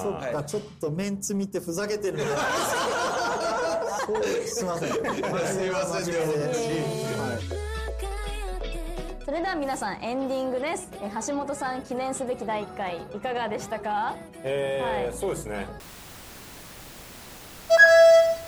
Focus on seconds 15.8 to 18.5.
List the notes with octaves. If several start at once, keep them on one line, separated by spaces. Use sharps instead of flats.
E5
G#6
E5